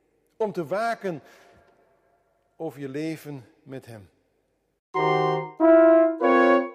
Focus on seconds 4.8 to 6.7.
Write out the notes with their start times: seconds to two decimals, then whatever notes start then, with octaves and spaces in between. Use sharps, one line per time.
4.96 D#3 F#4 G4 C5 A#5 C6
5.61 E4 F4
6.21 C4 F4 A#4 B4 C#5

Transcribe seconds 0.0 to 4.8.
Om te waken over je leven met Hem.